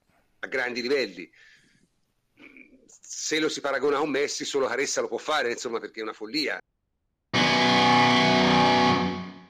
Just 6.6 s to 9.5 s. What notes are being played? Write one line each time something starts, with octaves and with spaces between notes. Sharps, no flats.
F#2 B3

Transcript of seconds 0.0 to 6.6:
a grandi livelli. Se lo si paragona a un Messi, solo Caressa lo può fare, insomma, perché è una follia.